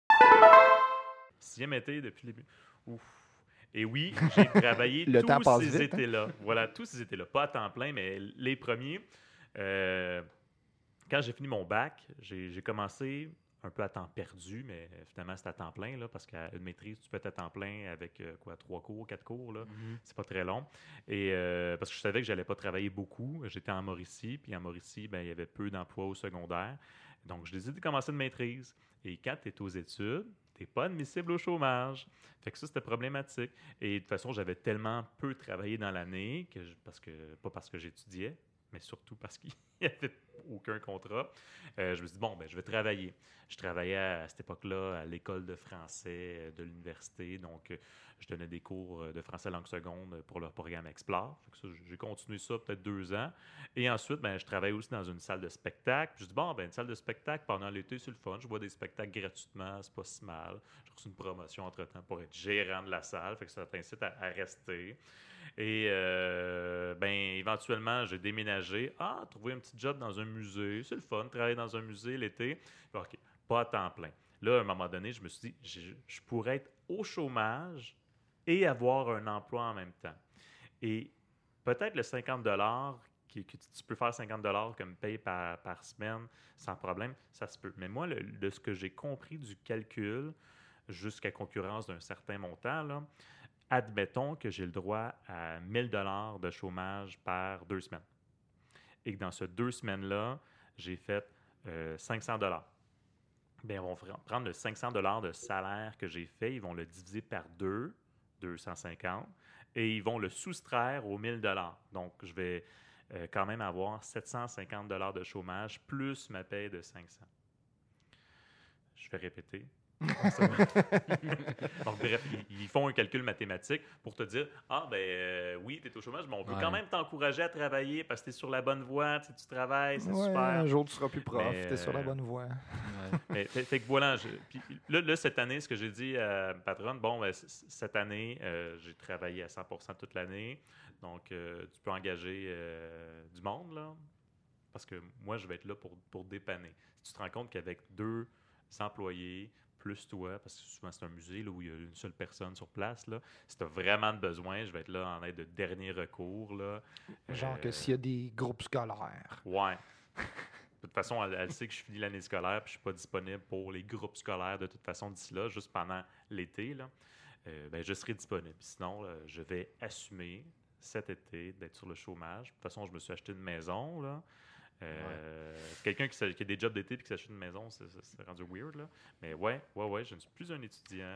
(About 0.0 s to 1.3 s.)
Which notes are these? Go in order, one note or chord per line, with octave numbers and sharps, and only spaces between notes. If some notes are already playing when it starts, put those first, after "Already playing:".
A5
B4
A4
E5
C5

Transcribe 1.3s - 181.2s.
Sixième été depuis le début. Ouf. Et oui, j'ai travaillé Le tous ces hein? étés-là. Voilà, tous ces étés-là. Pas à temps plein, mais les premiers. euh, quand j'ai fini mon bac, j'ai commencé un peu à temps perdu, mais finalement, c'était à temps plein, là, parce qu'à une maîtrise, tu peux être à temps plein avec euh, quoi, trois cours, quatre cours, là. Mhm. C'est pas très long. Et euh, parce que je savais que j'allais pas travailler beaucoup. J'étais en Mauricie, puis en Mauricie, ben, il y avait peu d'emplois au secondaire. Donc, je décidé de commencer une maîtrise. Et quand tu es aux études, tu n'es pas admissible au chômage. Fait que ça, c'était problématique. Et de toute façon, j'avais tellement peu travaillé dans l'année, que je- parce que, pas parce que j'étudiais, mais surtout parce qu'il n'y avait aucun contrat. Euh, je me suis dit, bon, ben, je vais travailler. Je travaillais à, cette époque-là à l'école de français euh, de l'université. Donc, euh, je donnais des cours de français langue seconde pour leur programme Explore. J'ai continué ça peut-être deux ans. Et ensuite, ben, je travaillais aussi dans une salle de spectacle. Puis je dis, bon, ben, une salle de spectacle pendant l'été, c'est le fun. Je vois des spectacles gratuitement, c'est pas si mal. J'ai reçu une promotion entre-temps pour être gérant de la salle. Ça t'incite à, à rester. Et euh, ben, éventuellement, j'ai déménagé. Ah, trouver un petit job dans un musée, c'est le fun, travailler dans un musée l'été. OK, pas à temps plein. Là, à un moment donné, je me suis dit, je, pourrais être au chômage et avoir un emploi en même temps. Et peut-être le 50 qui, que tu peux faire 50 comme paye par, par semaine sans problème, ça se peut. Mais moi, de ce que j'ai compris du calcul, jusqu'à concurrence d'un certain montant, là, admettons que j'ai le droit à 1000 dollars de chômage par deux semaines. Et que dans ces deux semaines-là, j'ai fait euh, 500 dollars. Bien, ils vont fr- prendre le 500 dollars de salaire que j'ai fait, ils vont le diviser par deux, 250, et ils vont le soustraire aux 1000 dollars. Donc, je vais euh, quand même avoir 750 dollars de chômage plus ma paie de 500. Je vais répéter. Donc, bref, ils, ils font un calcul mathématique pour te dire Ah, ben euh, oui, tu es au chômage, mais on peut Ouais. quand même t'encourager à travailler parce que tu es sur la bonne voie, tu sais, tu travailles, c'est Ouais, super. un jour, tu seras plus prof. Tu es sur la euh, bonne voie. Ouais. Mais fait, fait que voilà, je- puis là, là, cette année, ce que j'ai dit à ma patronne, bon, ben, cette année, euh, j'ai travaillé à 100% toute l'année. Donc, euh, tu peux engager euh, du monde, là. Parce que moi, je vais être là pour, pour dépanner. Si tu te rends compte qu'avec deux employés, plus toi, parce que souvent c'est un musée là, où il y a une seule personne sur place, là, si tu as vraiment besoin, je vais être là en aide de dernier recours. Là. Genre que Euh, s'il y a des groupes scolaires. Ouais. De toute façon, elle, elle sait que je finis l'année scolaire puis je suis pas disponible pour les groupes scolaires de toute façon d'ici là, juste pendant l'été. Là. Euh, ben, je serai disponible. Sinon, là, je vais assumer cet été d'être sur le chômage. De toute façon, je me suis acheté une maison. Là. Euh, Quelqu'un qui, a des jobs d'été et qui s'achète une maison, c'est- rendu weird. Là. Mais ouais, ouais, ouais, je ne suis plus un étudiant.